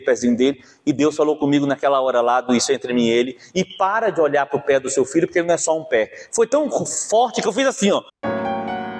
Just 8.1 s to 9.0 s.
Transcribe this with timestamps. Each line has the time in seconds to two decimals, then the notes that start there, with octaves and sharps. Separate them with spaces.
8.23 A1 A2 F#3 A#3 C#5
8.45 G5
8.68 F#5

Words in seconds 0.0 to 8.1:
pezinho dele, e Deus falou comigo naquela hora lá do isso entre mim e ele, e para de olhar para o pé do seu filho, porque ele não é só um pé. Foi tão forte que eu fiz assim, ó.